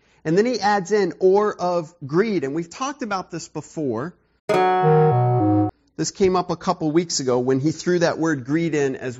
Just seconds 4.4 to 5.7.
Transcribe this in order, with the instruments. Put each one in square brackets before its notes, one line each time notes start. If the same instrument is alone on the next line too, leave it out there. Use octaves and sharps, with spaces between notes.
[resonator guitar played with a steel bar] G#3
F#3
[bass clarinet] D#3
B2
G#2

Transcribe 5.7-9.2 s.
This came up a couple weeks ago when he threw that word greed in as